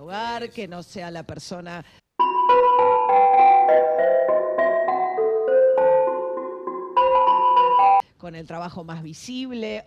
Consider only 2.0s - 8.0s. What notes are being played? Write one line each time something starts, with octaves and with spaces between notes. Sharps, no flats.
F#4 B5
B4 B5
B4 A5
B4 G5
G5
F#4 F#5
B4 D#5
C5 E5
F#4 D#5
F#4 E5
F#4 F#5
A4
C5
C5 A5
F#4
F#4
F#4
C5 B5
A5
F#4 B5
B4 B5
G5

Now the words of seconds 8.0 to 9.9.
con el trabajo más visible.